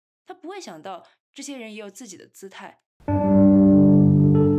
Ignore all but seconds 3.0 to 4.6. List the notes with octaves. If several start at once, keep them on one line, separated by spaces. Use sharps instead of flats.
G2 D4
G3
G2
G3
D3
D3
G2
D3
A4